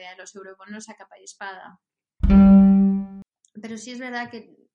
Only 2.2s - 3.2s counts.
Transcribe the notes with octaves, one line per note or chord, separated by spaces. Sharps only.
A3
G3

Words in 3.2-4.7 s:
pero sí es verdad que